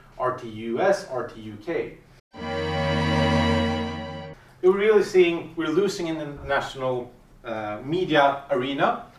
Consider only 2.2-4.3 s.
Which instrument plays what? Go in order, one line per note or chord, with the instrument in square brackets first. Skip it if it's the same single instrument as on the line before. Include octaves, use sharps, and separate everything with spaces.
[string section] F2 D#3 A#3 C#5 G5 B5